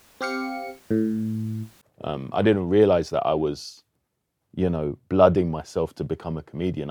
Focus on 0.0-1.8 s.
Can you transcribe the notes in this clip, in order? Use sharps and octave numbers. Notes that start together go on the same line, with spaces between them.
C4 G4 F5 C#7
A2